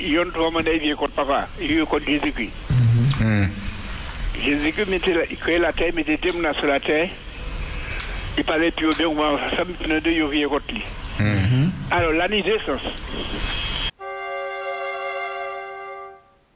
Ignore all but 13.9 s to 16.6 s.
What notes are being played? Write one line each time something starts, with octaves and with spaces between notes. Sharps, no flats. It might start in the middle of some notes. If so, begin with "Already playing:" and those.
G4 C#5 F5